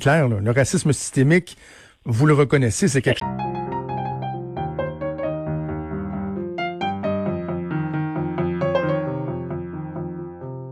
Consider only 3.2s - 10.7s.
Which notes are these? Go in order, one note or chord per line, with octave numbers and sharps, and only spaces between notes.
C2 A#5
G#5
F3
G#5
C3
A#5
C2 G#5
G5
G#5
C2
G5
F3
D#2 G5
D#2 C5
D#3 C#5
C#5
D#3 D#5
D#2
D#2
G2
G2
F3
F3 F5
G2 G5
G2 D#5
F2
F2
D#3
D#3
F2
F2
F2 C#5
C5
D#3
C#5
C3
F2
F2
D#3
F2
F3
C3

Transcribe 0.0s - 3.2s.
clair, le racisme systémique, vous le reconnaissez, c'est quelque